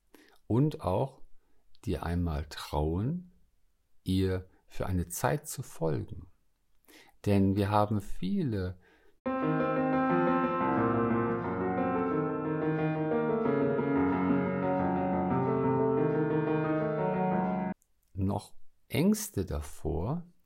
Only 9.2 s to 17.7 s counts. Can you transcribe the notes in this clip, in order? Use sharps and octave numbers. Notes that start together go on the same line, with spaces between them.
C4
D#3
C4
C4
C4
F3
C4
C4
C2
A#2
A#2
A#2
F3
F#2
F#4
C4
A4
D#3
A4
D#3
D#3
D#3
D#3
A#3
A3
C#3
C#3
C#3
F#2
F#2
C#3
C#3
F#3
F2
F#3
F2
C3
A3
C3
A3
D#3
D#3
D#3
D#3
D#4
A3
F#3
F#3
C#2